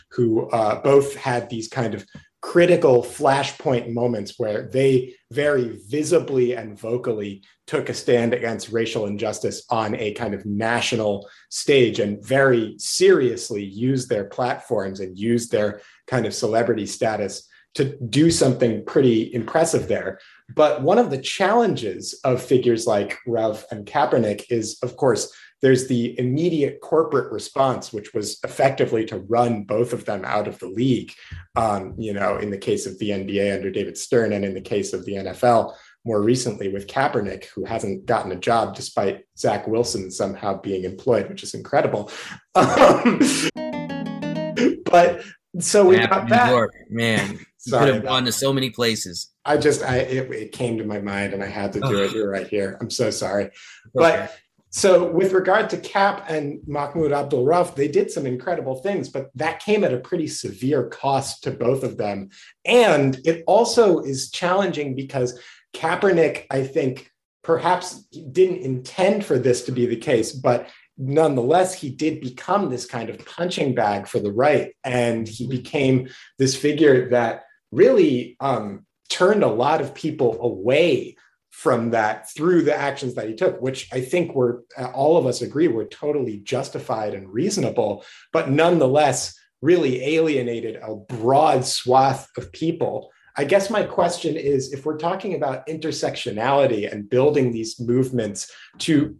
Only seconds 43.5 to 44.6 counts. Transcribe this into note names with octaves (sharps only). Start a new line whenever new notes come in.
B3 D#4
E3 D4
C#4
G#3
C#4
E3 D4
D#4